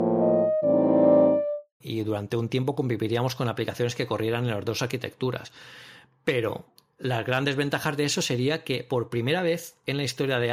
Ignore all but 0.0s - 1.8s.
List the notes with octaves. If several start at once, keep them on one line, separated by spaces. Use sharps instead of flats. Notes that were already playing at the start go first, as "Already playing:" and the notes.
Already playing: A2 F3 A#3
D#5
A2 E3 G3 C4 D#4 D5